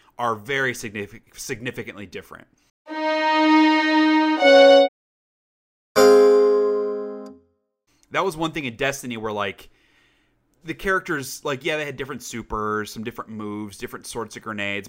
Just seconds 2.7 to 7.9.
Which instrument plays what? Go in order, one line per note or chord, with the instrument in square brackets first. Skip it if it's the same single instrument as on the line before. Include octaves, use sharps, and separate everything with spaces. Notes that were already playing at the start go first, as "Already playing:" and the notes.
[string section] D#4
[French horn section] C#4 B4 C#5 [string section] F#5
[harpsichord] G#3 C4 F5